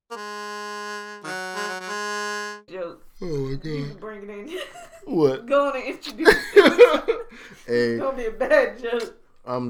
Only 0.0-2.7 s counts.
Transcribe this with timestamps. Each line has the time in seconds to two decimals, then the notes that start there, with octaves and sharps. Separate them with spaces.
0.11 A#3
0.16 G#3
1.24 D#3 F#3
1.56 G#3
1.68 F#3
1.80 F#3
1.89 G#3